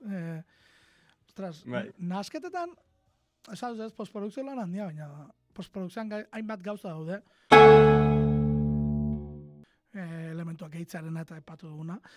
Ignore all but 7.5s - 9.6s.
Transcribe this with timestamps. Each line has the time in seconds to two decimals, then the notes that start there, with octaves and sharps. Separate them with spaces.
7.51 D2 A4 F#5 G#5